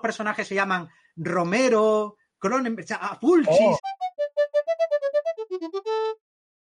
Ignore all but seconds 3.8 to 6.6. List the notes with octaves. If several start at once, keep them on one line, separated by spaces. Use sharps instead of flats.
G5
F#5
D5
D5
D5
E5
E5
D5
C#5
D5
E5
A4
F#4
E4
G4
A4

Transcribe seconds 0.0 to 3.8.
personajes se llaman Romero, Cronenberg, o sea, Fulci Oh.